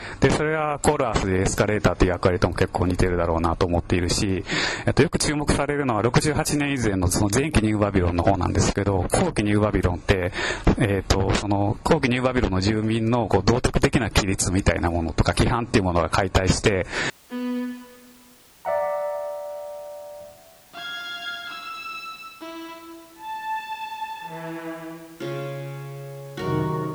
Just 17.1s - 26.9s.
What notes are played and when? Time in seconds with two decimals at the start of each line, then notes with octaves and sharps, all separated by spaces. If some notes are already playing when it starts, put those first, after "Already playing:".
17.30 B3
18.65 D5 E5 F#5 A#5
20.73 F5 G#6
21.49 E6
22.40 E4
23.20 A5
24.31 E3
25.20 C#3 F4
26.37 F#2 C3 D#3 F#4 A#4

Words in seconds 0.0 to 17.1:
で、それはコーラースでエスカレーターっていう役割とも結構似てるだろうなと思っているし、えっ、と、よく注目されるのは68年以前のその前期ニューバビロンの方なんですけど、後期ニューバビロンって、えっ、ー、と、その、後期ニューバビロンの住民のこう道徳的な規律みたいなものとか規範っていうものが解体して、